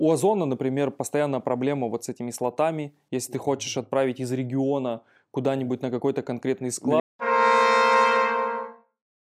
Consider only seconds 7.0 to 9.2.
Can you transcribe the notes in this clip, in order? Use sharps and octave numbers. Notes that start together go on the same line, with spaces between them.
A3 A#3 A#4 C5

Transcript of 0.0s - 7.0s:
У Озона, например, постоянная проблема вот с этими слотами. Если ты хочешь отправить из региона куда-нибудь на какой-то конкретный склад.